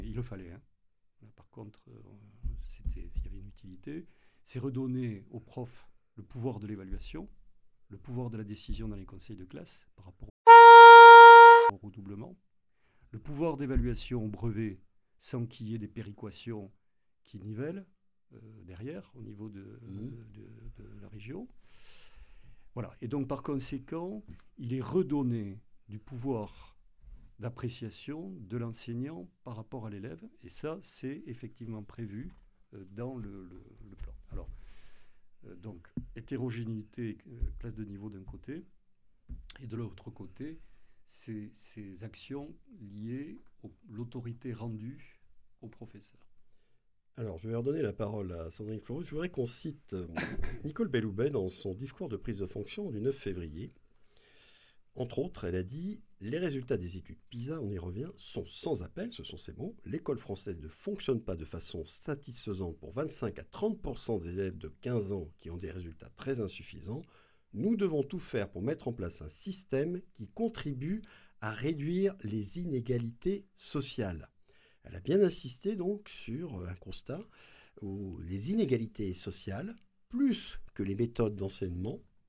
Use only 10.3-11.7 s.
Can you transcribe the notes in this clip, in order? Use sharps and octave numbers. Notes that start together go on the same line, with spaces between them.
A#4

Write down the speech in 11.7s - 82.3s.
au redoublement, le pouvoir d'évaluation au brevet sans qu'il y ait des péréquations qui nivelle euh, derrière au niveau de, mmh. de, la région. Voilà. Et donc par conséquent, il est redonné du pouvoir d'appréciation de l'enseignant par rapport à l'élève. Et ça, c'est effectivement prévu euh, dans le, le, plan. Alors, euh, donc, hétérogénéité, classe de niveau d'un côté, et de l'autre côté, ces, actions liées à l'autorité rendue au professeur. Alors, je vais redonner la parole à Sandrine Floreux. Je voudrais qu'on cite euh, Nicole Belloubet dans son discours de prise de fonction du 9 février. Entre autres, elle a dit Les résultats des études PISA, on y revient, sont sans appel, ce sont ces mots. L'école française ne fonctionne pas de façon satisfaisante pour 25 à 30 des élèves de 15 ans qui ont des résultats très insuffisants. Nous devons tout faire pour mettre en place un système qui contribue à réduire les inégalités sociales. Elle a bien insisté donc sur un constat où les inégalités sociales, plus que les méthodes d'enseignement,